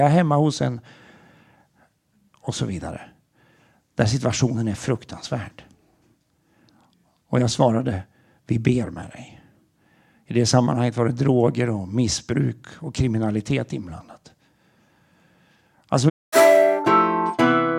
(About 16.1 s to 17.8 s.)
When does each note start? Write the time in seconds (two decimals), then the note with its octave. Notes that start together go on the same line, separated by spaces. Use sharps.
16.34 G3 D4 G4 E5
16.86 F3 A3 E4 G4
17.39 C3 E3 B3 E4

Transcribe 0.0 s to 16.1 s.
Jag är hemma hos en... Och så vidare. Där situationen är fruktansvärd. Och jag svarade, vi ber med dig. I det sammanhanget var det droger och missbruk och kriminalitet inblandat. Alltså